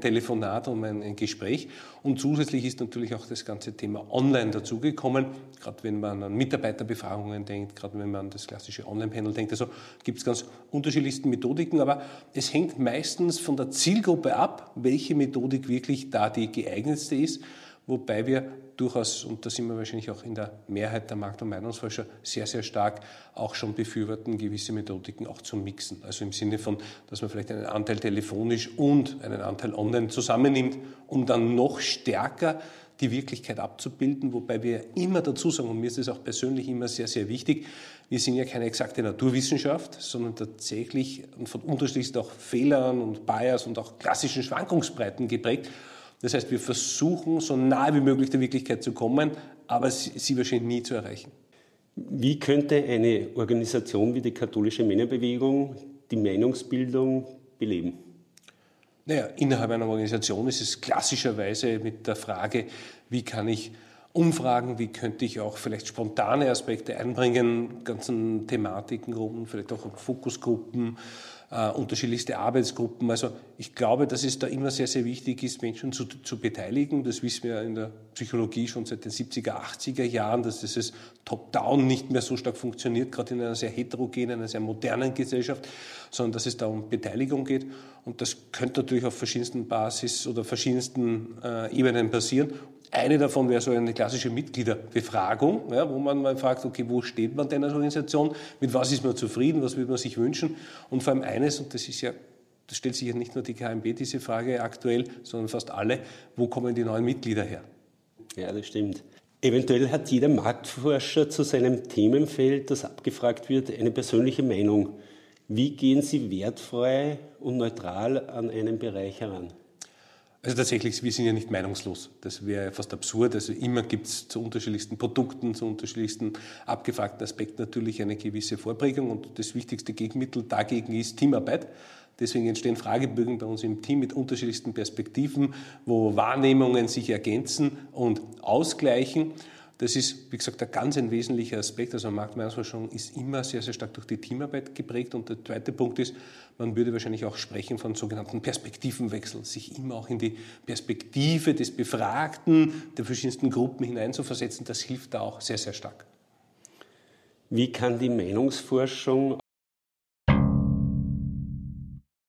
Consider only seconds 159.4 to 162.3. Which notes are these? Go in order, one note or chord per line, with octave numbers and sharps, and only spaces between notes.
F1 C#2